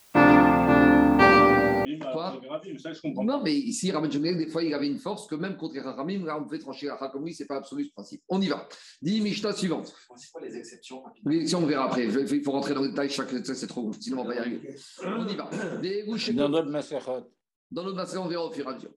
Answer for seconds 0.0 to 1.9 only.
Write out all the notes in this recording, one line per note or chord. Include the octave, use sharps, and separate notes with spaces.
D2 C3 F3 D4
D2 C3 F3 D4
B1 A#2 G3 B3 D4 G4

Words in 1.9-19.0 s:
Quoi non, mais ici, Rabban Shimon des fois, il avait une force que même contre les Rachamim, là, on fait trancher la comme lui, ce n'est pas absolu ce principe. On y va. Dis Mishta suivante. C'est quoi les exceptions? Les exceptions, on verra après. Il faut rentrer dans le détail, chaque... c'est trop long, sinon on va y arriver. On y va. Dans notre Maserot. Dans notre Maserot, on verra au fur et à mesure.